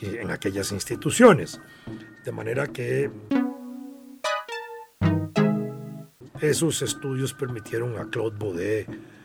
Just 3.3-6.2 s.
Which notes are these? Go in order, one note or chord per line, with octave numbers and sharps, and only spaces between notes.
B3 C#4
D5 D#5 G#5 B5 D#6 F#6
A#4 A5
G2 D#3 E3 D#4
C3 D#3 G#3 G#4 E5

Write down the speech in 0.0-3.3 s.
en aquellas instituciones. De manera que